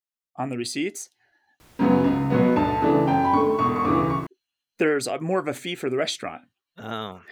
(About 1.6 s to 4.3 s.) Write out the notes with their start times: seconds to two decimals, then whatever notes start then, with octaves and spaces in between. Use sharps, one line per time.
1.79 F#2 C#3 F#3 B3
2.04 C#2
2.30 B2 F#3 B3
2.56 D2 A5
2.82 C#3 E3 A3 D4
3.07 F#2 G5
3.25 B5
3.33 D3 A3 C#6
3.59 E1 C#6
3.76 C#6
3.84 D2 C#3 E3 D6
4.10 C#6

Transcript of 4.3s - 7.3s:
there's a, more of a fee for the restaurant. Oh.